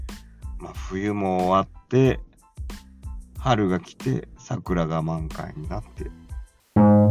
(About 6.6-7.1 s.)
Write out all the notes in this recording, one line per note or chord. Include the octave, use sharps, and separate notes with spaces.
G#2